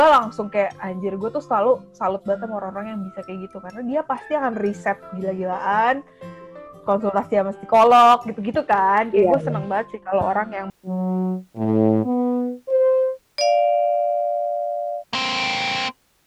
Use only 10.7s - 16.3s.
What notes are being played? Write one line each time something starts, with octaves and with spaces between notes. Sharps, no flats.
F#3
A2
B3
C5
D5 F5
A#3 C4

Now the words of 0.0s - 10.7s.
langsung kayak anjir gue tuh selalu salut banget sama orang-orang yang bisa kayak gitu karena dia pasti akan riset gila-gilaan konsultasi sama psikolog gitu-gitu kan kayak Iya. gue seneng banget sih kalau orang yang